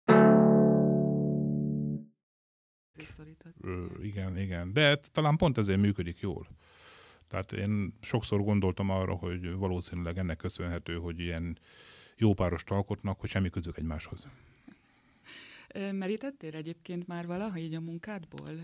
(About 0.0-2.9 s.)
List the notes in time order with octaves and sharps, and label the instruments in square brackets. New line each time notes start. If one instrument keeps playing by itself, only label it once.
[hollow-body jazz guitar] D2 F#3 A3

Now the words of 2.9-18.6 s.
Közé szorított ö, igen, igen. De talán pont ezért működik jól. Tehát én sokszor gondoltam arra, hogy valószínűleg ennek köszönhető, hogy ilyen jó párost alkotnak, hogy semmi közük egymáshoz. Merítettél egyébként már valaha így a munkádból?